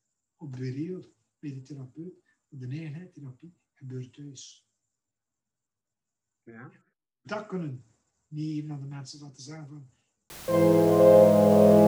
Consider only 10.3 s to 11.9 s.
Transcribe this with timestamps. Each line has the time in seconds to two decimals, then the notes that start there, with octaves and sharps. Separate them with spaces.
10.48 G#2 E3 C5
10.98 C5
11.47 C#5